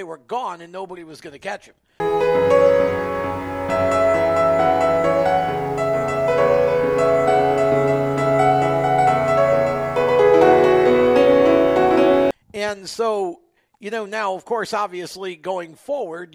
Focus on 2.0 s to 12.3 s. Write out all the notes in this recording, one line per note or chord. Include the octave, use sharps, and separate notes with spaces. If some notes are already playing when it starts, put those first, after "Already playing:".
Already playing: E3 G#4
B4
F#2
C#5
F#2
F#2
F#2 E5
E5
E3 E5
E5
E3 F#5
E5
E3 C#5
F#5
C#3
E5
E2
E5
B4
E2 C#5
B4
C#3
E5
C#3 F#5
E5
C#3
E5
C#3 E5
F#5
E3 E5
F#5
F#5
E2 E5
E5
C#5
E2
E5
E2 B4
B4
G#4
E4
E2 F#4
F#4
E2 B3
C#4
E2
E4
E2 F#4
E4
C#4